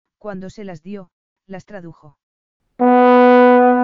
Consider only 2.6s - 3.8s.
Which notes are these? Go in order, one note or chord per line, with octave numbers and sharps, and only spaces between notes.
B3